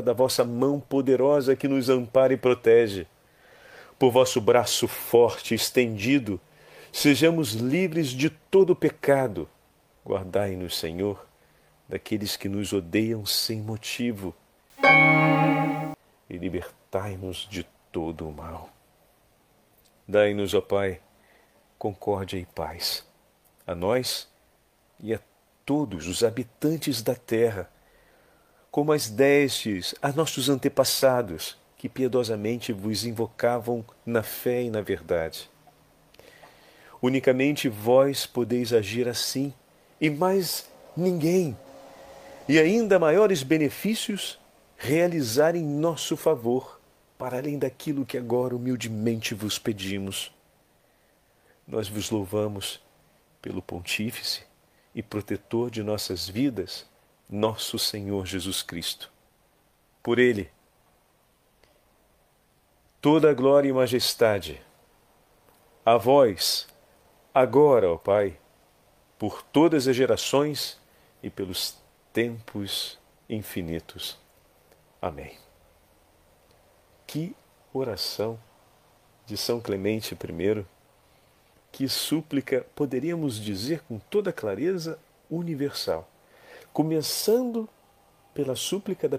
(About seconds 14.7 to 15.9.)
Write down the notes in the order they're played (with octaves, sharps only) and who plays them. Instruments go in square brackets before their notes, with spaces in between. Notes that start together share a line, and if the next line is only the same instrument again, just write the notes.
[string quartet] D#3 C#4 [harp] C#5 G5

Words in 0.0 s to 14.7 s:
da vossa mão poderosa que nos ampara e protege. Por vosso braço forte estendido, Sejamos livres de todo pecado. Guardai-nos, Senhor, daqueles que nos odeiam sem motivo